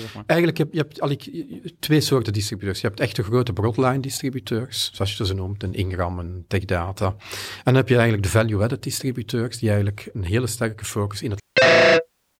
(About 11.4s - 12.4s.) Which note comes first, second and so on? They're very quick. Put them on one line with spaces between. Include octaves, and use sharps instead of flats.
C5 E5 B4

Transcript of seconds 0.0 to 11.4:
zeg maar. Eigenlijk heb je hebt al twee soorten distributeurs. Je hebt echt de grote broadline distributeurs, zoals je ze noemt, een Ingram, een TechData. En dan heb je eigenlijk de value-added distributeurs, die eigenlijk een hele sterke focus in het